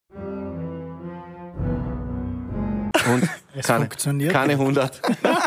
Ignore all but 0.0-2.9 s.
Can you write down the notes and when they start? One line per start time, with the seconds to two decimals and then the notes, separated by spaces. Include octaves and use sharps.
0.12 F2 G3
0.52 E3
1.00 F3
1.55 F#1 B1 E3 B3
2.02 F#2 B2
2.47 F#1 F3 G#3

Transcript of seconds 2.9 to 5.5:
Und Es keine, funktioniert. keine 100.